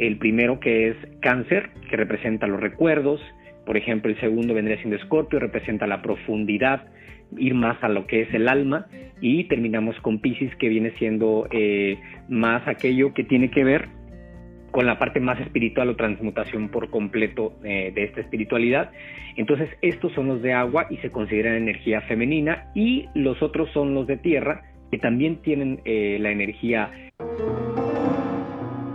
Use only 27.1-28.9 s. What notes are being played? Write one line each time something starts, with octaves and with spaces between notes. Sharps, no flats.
E2 A#3
A3
B2
A#3
A1 A#3 C4
D4
B3 C#4
G2 E3 C4
B3 C#4
C#2
B2